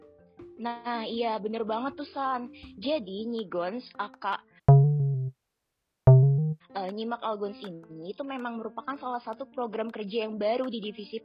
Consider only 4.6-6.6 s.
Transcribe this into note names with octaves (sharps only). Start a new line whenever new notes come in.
C#3
D3
C#3
C3
C3
C#3
D#3